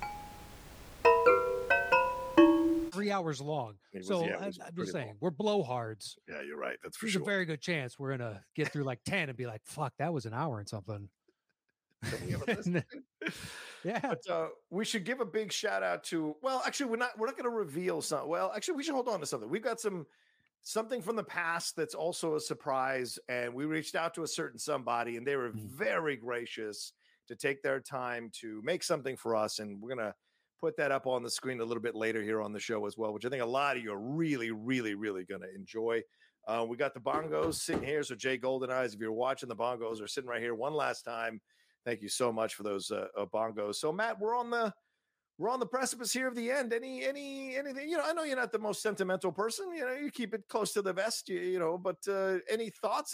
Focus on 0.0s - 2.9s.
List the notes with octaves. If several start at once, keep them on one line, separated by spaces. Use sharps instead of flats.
G#5
A#4 E5 A#5 B5
G4 A4 B4
C#5 F5 A#5
C5 A#5 B5
D#4 E4 D5 A#5 C#6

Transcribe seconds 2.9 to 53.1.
three hours long. Was- so yeah, I, I'm just saying, long. we're blowhards. Yeah, you're right. That's for There's sure. a very good chance we're going to get through like 10 and be like, fuck, that was an hour and something. Can we have a list? yeah. But uh, we should give a big shout out to. Well, actually, we're not. We're not going to reveal something. Well, actually, we should hold on to something. We've got some something from the past that's also a surprise, and we reached out to a certain somebody, and they were Mm. very gracious to take their time to make something for us, and we're gonna put that up on the screen a little bit later here on the show as well, which I think a lot of you are really, really, really going to enjoy. Uh, we got the bongos sitting here. So Jay Golden Eyes, if you're watching the bongos, are sitting right here one last time. Thank you so much for those uh, uh, bongos. So Matt, we're on the we're on the precipice here of the end. Any any anything? You know, I know you're not the most sentimental person. You know, you keep it close to the vest. You, you know, but uh, any thoughts,